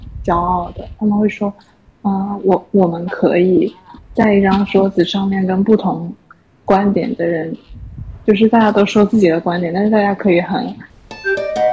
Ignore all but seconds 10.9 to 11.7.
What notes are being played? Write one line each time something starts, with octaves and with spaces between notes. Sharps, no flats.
A5
G4 G6
D5 D#5
D2 F#5 G5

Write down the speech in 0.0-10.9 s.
骄傲的。他们会说，嗯，我我们可以在一张桌子上面跟不同观点的人，就是大家都说自己的观点，但是大家可以很。